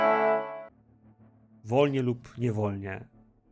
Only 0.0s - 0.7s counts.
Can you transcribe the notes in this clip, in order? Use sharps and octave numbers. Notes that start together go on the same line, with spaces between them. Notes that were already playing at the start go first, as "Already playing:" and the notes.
Already playing: D3 A3 C#4 E4